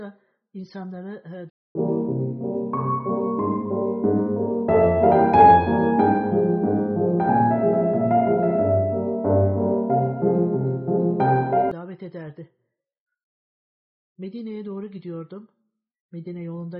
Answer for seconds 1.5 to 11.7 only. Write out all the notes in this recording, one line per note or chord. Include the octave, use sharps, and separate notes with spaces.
E3 G3 A#3
C3
G3 A#3
C3 C#6
G3 A#3
G#2 C6
G3 A#3
G#2
G3 A#3
F2 E5
E3 G3 A#3 F5
G5
F2 G#5
E3 G3 A#3
G#2 G5
F3 G#3
G#2
F3 G#3
G5
A#2 G#5
E5
F3 G#3
E5
A#2 E5
F5
F3 G#3 F5
E5
G2 E5
G3 A#3
G2
G3 A#3
C3 F5
F3 G#3
C3
F3 G#3
C3 G5
G3 F5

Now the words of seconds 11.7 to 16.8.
davet ederdi. Medine'ye doğru gidiyordum. Medine yolunda